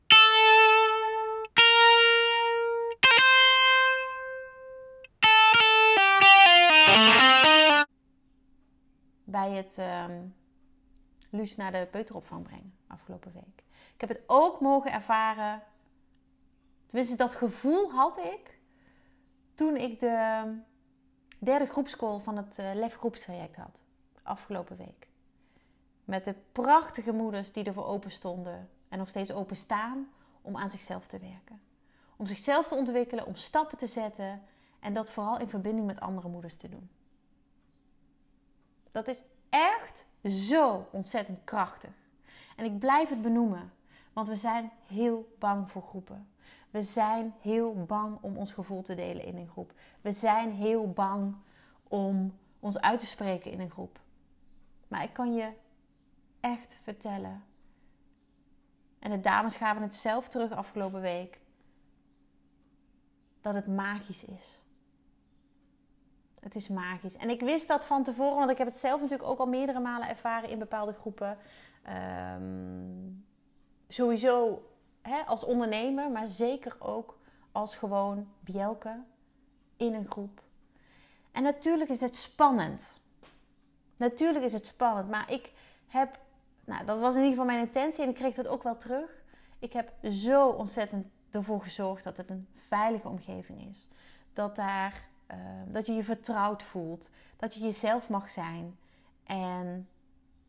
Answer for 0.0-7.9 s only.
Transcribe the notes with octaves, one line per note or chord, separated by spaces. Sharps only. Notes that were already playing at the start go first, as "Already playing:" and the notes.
A4
A#4
C5
A#4
C5
A4
A#4
A4
G4
G4
F4
D#4
G3
A3
A#3
C4
D#4
D4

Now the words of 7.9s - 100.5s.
bij het um, naar de peuteropvang brengen afgelopen week. Ik heb het ook mogen ervaren, tenminste dat gevoel had ik toen ik de derde groepscall van het uh, LEF groepstraject had afgelopen week. Met de prachtige moeders die ervoor open stonden en nog steeds open staan om aan zichzelf te werken om zichzelf te ontwikkelen, om stappen te zetten en dat vooral in verbinding met andere moeders te doen. Dat is echt zo ontzettend krachtig. En ik blijf het benoemen, want we zijn heel bang voor groepen. We zijn heel bang om ons gevoel te delen in een groep. We zijn heel bang om ons uit te spreken in een groep. Maar ik kan je echt vertellen. En de dames gaven het zelf terug afgelopen week dat het magisch is. Het is magisch. En ik wist dat van tevoren, want ik heb het zelf natuurlijk ook al meerdere malen ervaren in bepaalde groepen. Ehm, sowieso hè, als ondernemer, maar zeker ook als gewoon Bjelke in een groep. En natuurlijk is het spannend. Natuurlijk is het spannend, maar ik heb, nou dat was in ieder geval mijn intentie en ik kreeg dat ook wel terug. Ik heb zo ontzettend ervoor gezorgd dat het een veilige omgeving is. Dat, daar, uh, dat je je vertrouwd voelt. Dat je jezelf mag zijn. En